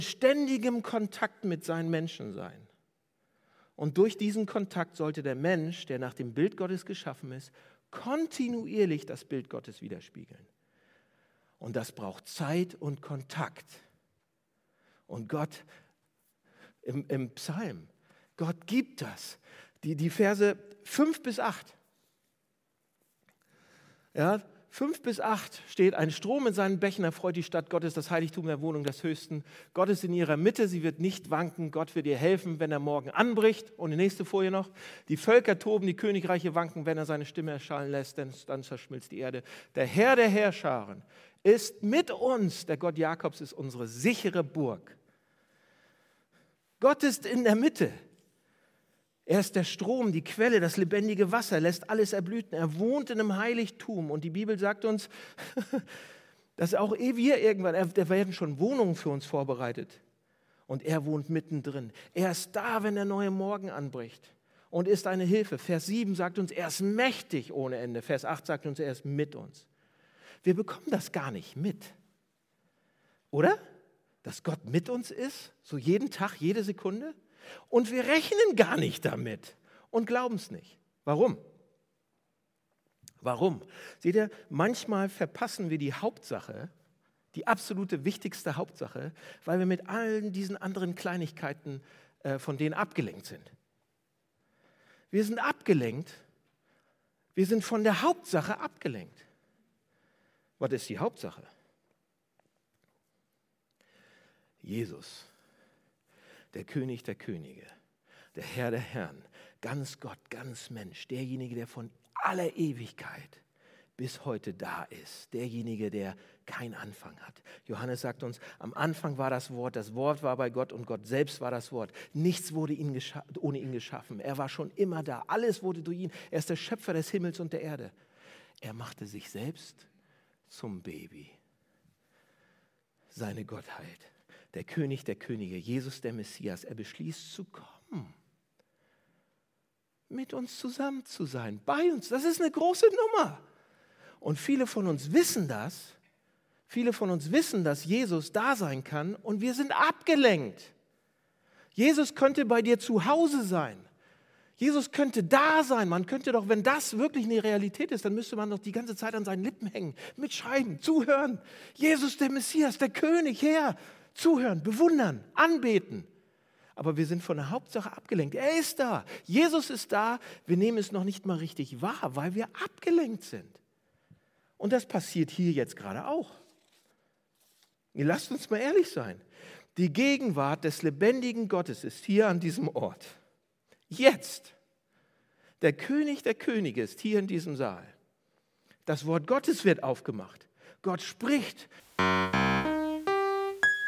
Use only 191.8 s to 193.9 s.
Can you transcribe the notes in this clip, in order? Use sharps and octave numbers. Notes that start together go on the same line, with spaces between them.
F#2
C2
D#4
G4
G#6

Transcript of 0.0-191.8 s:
ständigem Kontakt mit seinen Menschen sein. Und durch diesen Kontakt sollte der Mensch, der nach dem Bild Gottes geschaffen ist, kontinuierlich das Bild Gottes widerspiegeln. Und das braucht Zeit und Kontakt. Und Gott im, im Psalm Gott gibt das. Die, die Verse 5 bis 8. Ja, 5 bis 8 steht, ein Strom in seinen Bächen erfreut die Stadt Gottes, das Heiligtum der Wohnung des Höchsten. Gott ist in ihrer Mitte, sie wird nicht wanken. Gott wird ihr helfen, wenn er morgen anbricht. Und die nächste Folie noch. Die Völker toben, die Königreiche wanken, wenn er seine Stimme erschallen lässt, denn dann zerschmilzt die Erde. Der Herr der Herrscharen ist mit uns. Der Gott Jakobs ist unsere sichere Burg. Gott ist in der Mitte. Er ist der Strom, die Quelle, das lebendige Wasser, lässt alles erblüten. Er wohnt in einem Heiligtum. Und die Bibel sagt uns, dass auch eh wir irgendwann, da werden schon Wohnungen für uns vorbereitet. Und er wohnt mittendrin. Er ist da, wenn der neue Morgen anbricht und ist eine Hilfe. Vers 7 sagt uns, er ist mächtig ohne Ende. Vers 8 sagt uns, er ist mit uns. Wir bekommen das gar nicht mit. Oder? Dass Gott mit uns ist, so jeden Tag, jede Sekunde. Und wir rechnen gar nicht damit und glauben es nicht. Warum? Warum? Seht ihr, manchmal verpassen wir die Hauptsache, die absolute wichtigste Hauptsache, weil wir mit allen diesen anderen Kleinigkeiten äh, von denen abgelenkt sind. Wir sind abgelenkt. Wir sind von der Hauptsache abgelenkt. Was ist die Hauptsache? Jesus der König der Könige, der Herr der Herren, ganz Gott, ganz Mensch, derjenige, der von aller Ewigkeit bis heute da ist, derjenige, der keinen Anfang hat. Johannes sagt uns, am Anfang war das Wort, das Wort war bei Gott und Gott selbst war das Wort. Nichts wurde ihn ohne ihn geschaffen. Er war schon immer da. Alles wurde durch ihn. Er ist der Schöpfer des Himmels und der Erde. Er machte sich selbst zum Baby. Seine Gottheit der König der Könige, Jesus der Messias, er beschließt zu kommen, mit uns zusammen zu sein, bei uns. Das ist eine große Nummer. Und viele von uns wissen das. Viele von uns wissen, dass Jesus da sein kann und wir sind abgelenkt. Jesus könnte bei dir zu Hause sein. Jesus könnte da sein. Man könnte doch, wenn das wirklich eine Realität ist, dann müsste man doch die ganze Zeit an seinen Lippen hängen, mitschreiben, zuhören. Jesus, der Messias, der König, Herr, zuhören, bewundern, anbeten. Aber wir sind von der Hauptsache abgelenkt. Er ist da. Jesus ist da. Wir nehmen es noch nicht mal richtig wahr, weil wir abgelenkt sind. Und das passiert hier jetzt gerade auch. Lasst uns mal ehrlich sein. Die Gegenwart des lebendigen Gottes ist hier an diesem Ort. Jetzt. Der König der Könige ist hier in diesem Saal. Das Wort Gottes wird aufgemacht. Gott spricht.